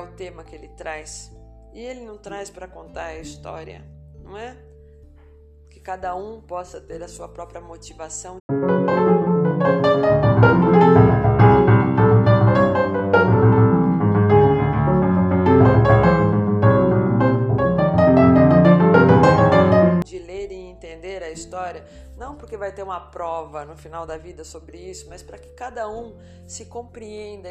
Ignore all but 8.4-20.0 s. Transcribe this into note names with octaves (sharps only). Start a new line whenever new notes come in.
C#3
F#3
B4
C#3
C5
F#3 A4
F3 G#4
F3 A4
D3
B4
F3
C#5
C#3 C5
C#3 D5
C#3
D#5
D2
C2 D5
C2
A#4
F3
A4
F3
G#4
C3 A4
C#2
C#2
C#2
C2 G#4
F#3
C2
C2
C2 A4
C2
C2 D5
C2
C5
G2 C#5
G2 C5
G2
B4
G2
F#3 A#4
C2 A4
C2
A4
C2
E3
E3
G#2
G#2
D2 G#4
C#3
D2
D2
F#3
F#2
F#2
F#2
C3 A4
C#2 C5
C#2
C#5
C#2
E3 C5
G#2
G#2
G#2
C2 C#5
F#3
C2
A#2
C3 C5
C3
C#2
C#5
F3
D#3 D5
F2 D#5
C3
E5
F2
D3 D#5
F3 D#5
F3 D5
G2 A4
C3 A#4
E2 B4
D#3 C5
E2 C#5
F#2 D5
F#2 D#5
F3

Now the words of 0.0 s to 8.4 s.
o tema que ele traz, e ele não traz para contar a história, não é? Que cada um possa ter a sua própria motivação